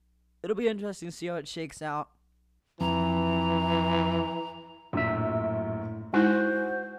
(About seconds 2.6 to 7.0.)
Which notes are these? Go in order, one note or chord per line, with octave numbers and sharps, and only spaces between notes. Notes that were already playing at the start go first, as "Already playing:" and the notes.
F2 E3 A#5
A#1 F#2 A2 E5
G#3 D#4 E4 F#4 C5 G#5 G6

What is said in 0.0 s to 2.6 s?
it'll be interesting to see how it shakes out.